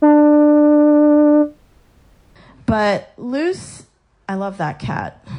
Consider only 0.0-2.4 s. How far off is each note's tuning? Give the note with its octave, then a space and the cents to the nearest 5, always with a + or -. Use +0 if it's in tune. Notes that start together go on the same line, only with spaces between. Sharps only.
D4 +20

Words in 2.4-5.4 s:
but Luce, I love that cat.